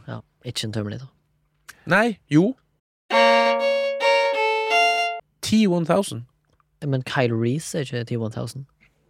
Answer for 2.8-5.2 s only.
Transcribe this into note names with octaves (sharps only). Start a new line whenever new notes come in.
A#3 C#5
C#5
A#4 C#5
A4
F5